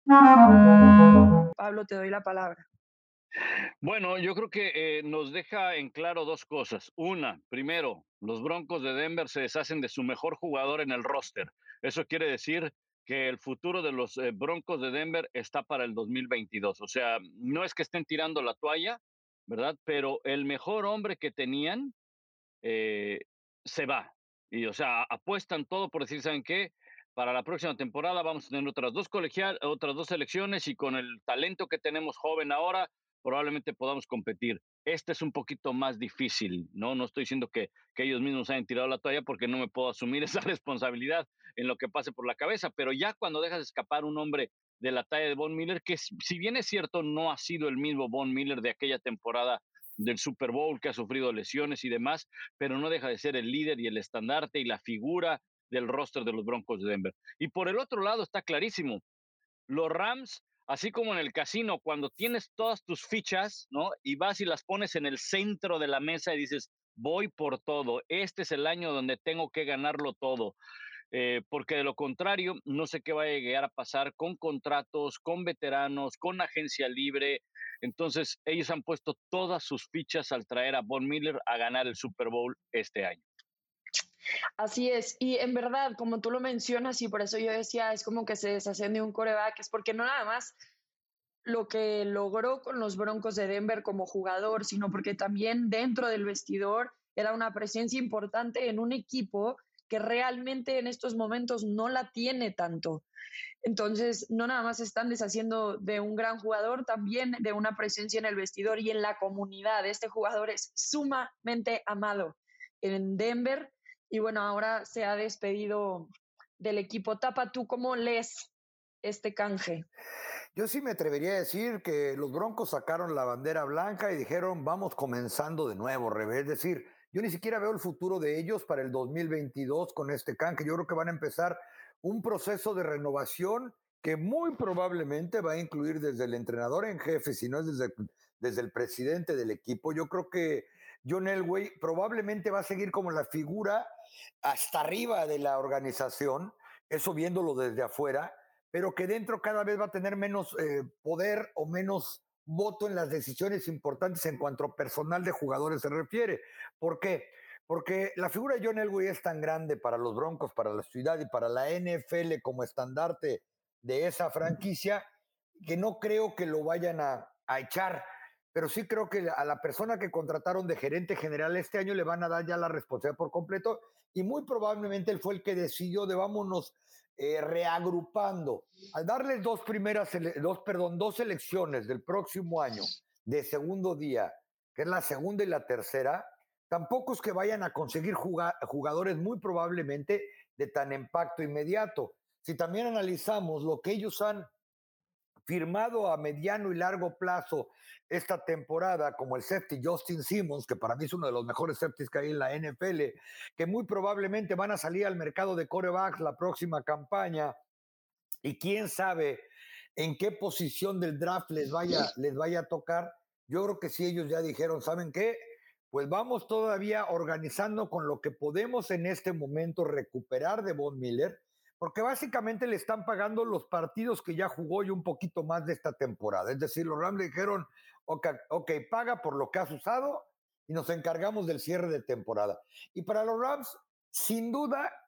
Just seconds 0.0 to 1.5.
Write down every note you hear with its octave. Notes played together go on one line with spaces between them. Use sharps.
C#4
C4
A#3
F2 G#3
E3
F2
E3
F2
E3